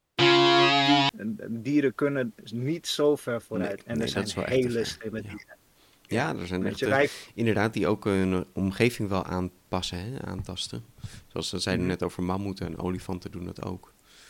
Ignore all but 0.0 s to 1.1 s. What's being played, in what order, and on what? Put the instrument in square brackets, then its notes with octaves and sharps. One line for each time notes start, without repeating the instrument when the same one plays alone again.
[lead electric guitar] C#3 [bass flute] F4
[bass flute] D4